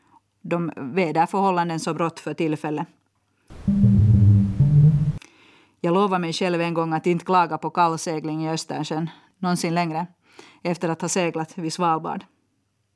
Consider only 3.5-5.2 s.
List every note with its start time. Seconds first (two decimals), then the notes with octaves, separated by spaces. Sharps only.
3.68 G3
3.83 A#2
3.98 G#2
4.13 G2
4.60 D3
4.83 D#3